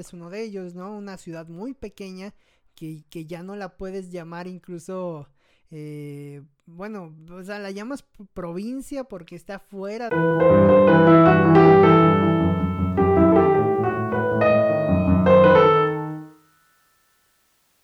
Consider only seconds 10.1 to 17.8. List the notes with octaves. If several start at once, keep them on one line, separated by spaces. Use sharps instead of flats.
E3 B4
E3
C5
G2
G2 C5
E3 B4
E3 E4
G2 F#4
E3
G4
G2
E3 A4
G2
E3
F#2
F#2
F#2
F#2 G4
F#2 E4
A4
D#3 G4
A2 G4
A2
F#4
A2
A2 B4
A2
D#5
A2
D#3
F#2
F#2
D#3 C5
D#3 B4
A4
D#3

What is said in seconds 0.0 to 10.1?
es uno de ellos, ¿no? Una ciudad muy pequeña que, que ya no la puedes llamar incluso eh, bueno, o sea, la llamas provincia porque está fuera